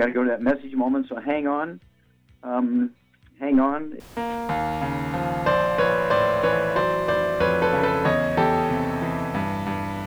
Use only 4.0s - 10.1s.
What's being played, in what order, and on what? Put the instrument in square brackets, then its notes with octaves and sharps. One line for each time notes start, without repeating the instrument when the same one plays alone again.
[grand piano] A#3
D#2
C#3
F3
A#1 C5 D5
A#1 B4 C#5
A2 C5 D5
E3 B4 C#5
F#3 C5 D5
F1 C5 D5
F2 B4 C#5
A4 B4
C#3
A4 B4
E2 C#5 D#5
E2 G4 A4
C3
E3
G2
G2